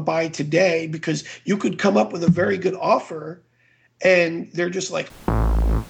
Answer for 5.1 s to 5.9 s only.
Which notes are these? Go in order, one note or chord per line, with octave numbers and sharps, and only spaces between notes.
A1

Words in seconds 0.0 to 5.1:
buy today? Because you could come up with a very good offer and they're just like